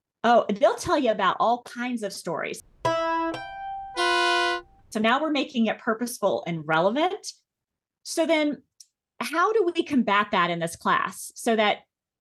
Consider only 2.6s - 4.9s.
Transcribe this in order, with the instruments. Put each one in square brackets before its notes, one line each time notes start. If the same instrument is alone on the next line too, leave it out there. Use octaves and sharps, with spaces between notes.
[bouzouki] E4
G5
[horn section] F4 B4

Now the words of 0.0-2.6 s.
Oh, they'll tell you about all kinds of stories.